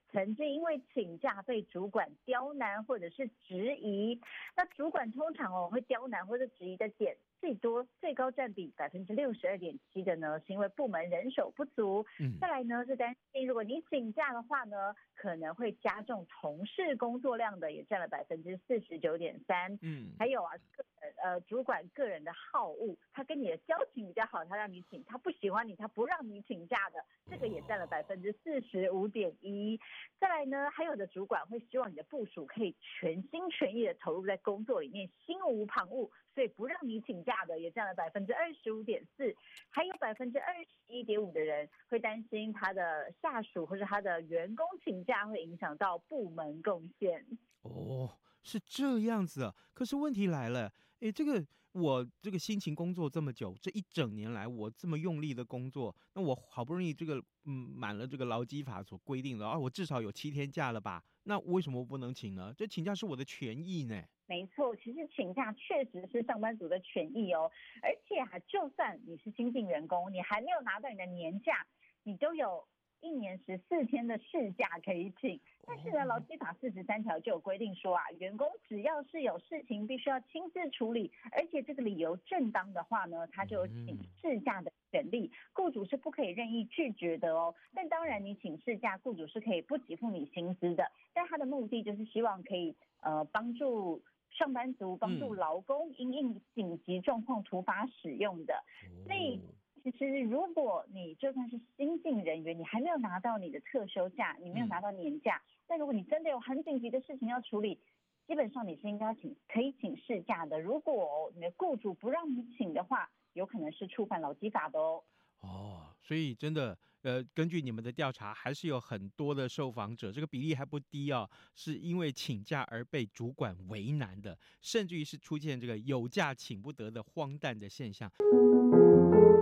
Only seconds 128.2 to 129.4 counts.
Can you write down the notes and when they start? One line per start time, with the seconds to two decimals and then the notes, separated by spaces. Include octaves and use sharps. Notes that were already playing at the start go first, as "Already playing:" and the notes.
Already playing: G#4
128.32 B3
128.53 B3
128.72 F3 G#4
128.92 F2
129.12 G#3 A4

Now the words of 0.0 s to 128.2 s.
曾经因为请假被主管刁难或者是质疑。那主管通常哦会刁难或者质疑的点。最多最高占比百分之六十二点七的呢，是因为部门人手不足。嗯，再来呢是担心，如果你请假的话呢，可能会加重同事工作量的，也占了百分之四十九点三。嗯，还有啊，个呃主管个人的好恶，他跟你的交情比较好，他让你请；他不喜欢你，他不让你请假的，这个也占了百分之四十五点一。再来呢，还有的主管会希望你的部署可以全心全意的投入在工作里面，心无旁骛。所以不让你请假的也占了百分之二十五点四，还有百分之二十一点五的人会担心他的下属或者他的员工请假会影响到部门贡献。哦，是这样子啊。可是问题来了，哎，这个我这个辛勤工作这么久，这一整年来我这么用力的工作，那我好不容易这个嗯满了这个劳基法所规定的啊，我至少有七天假了吧？那为什么我不能请呢？这请假是我的权益呢。没错，其实请假确实是上班族的权益哦。而且啊，就算你是新进员工，你还没有拿到你的年假，你都有。一年十四天的事假可以请，但是呢，劳基法四十三条就有规定说啊，员工只要是有事情必须要亲自处理，而且这个理由正当的话呢，他就有请事假的权利，雇主是不可以任意拒绝的哦。但当然，你请事假，雇主是可以不给付你薪资的，但他的目的就是希望可以呃帮助上班族、帮助劳工因应紧急状况突发使用的，所以。其实，如果你就算是新进人员，你还没有拿到你的特休假，你没有拿到年假，嗯、但如果你真的有很紧急的事情要处理，基本上你是应该请可以请事假的。如果你的雇主不让你请的话，有可能是触犯劳基法的哦。哦，所以真的，呃，根据你们的调查，还是有很多的受访者，这个比例还不低啊，是因为请假而被主管为难的，甚至于是出现这个有假请不得的荒诞的现象。